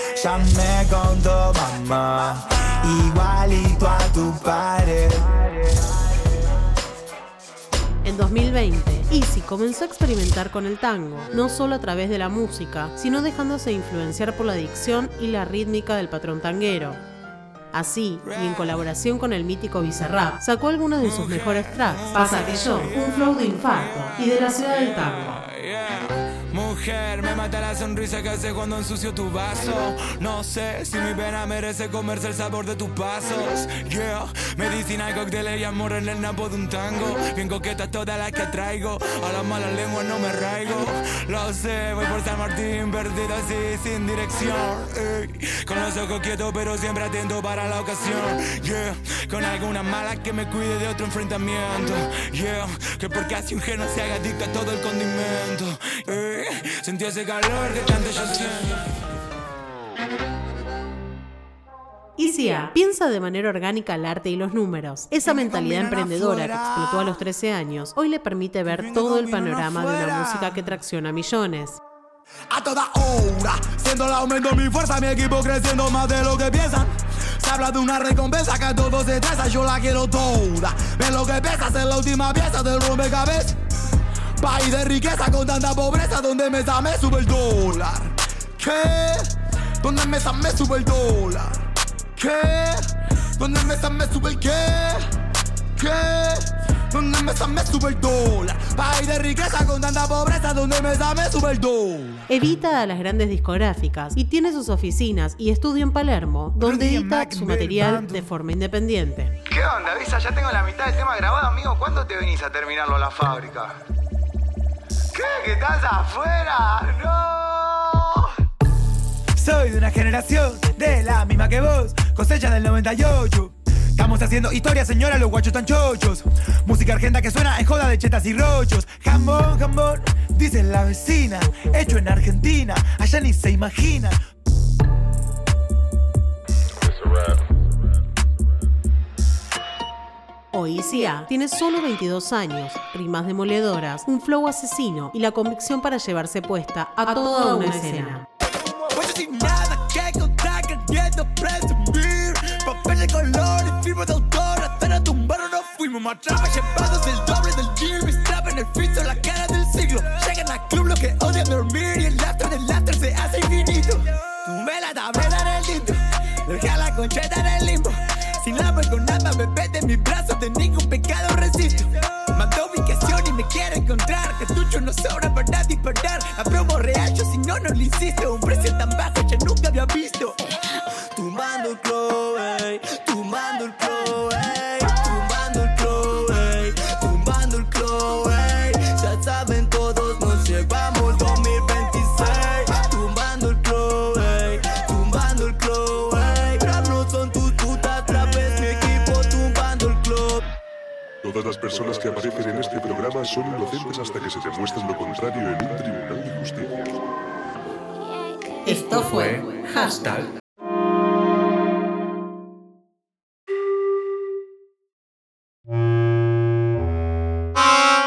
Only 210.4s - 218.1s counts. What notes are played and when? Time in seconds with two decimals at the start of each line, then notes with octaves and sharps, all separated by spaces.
210.63 F#3 G#3 D#4 F4
213.48 G4
215.67 A#2
216.77 E2
217.56 C4 C#4